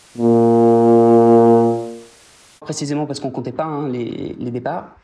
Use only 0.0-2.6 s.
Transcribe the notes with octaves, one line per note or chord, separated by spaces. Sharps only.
A#2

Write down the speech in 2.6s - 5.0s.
précisément parce qu'on comptait pas hein, les, les, départs.